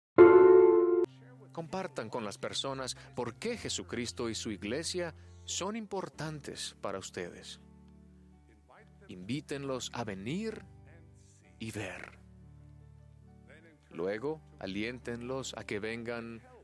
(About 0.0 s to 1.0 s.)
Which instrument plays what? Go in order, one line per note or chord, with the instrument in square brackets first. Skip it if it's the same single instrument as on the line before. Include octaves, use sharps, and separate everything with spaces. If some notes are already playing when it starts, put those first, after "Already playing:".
[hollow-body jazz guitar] F4 F#4 A4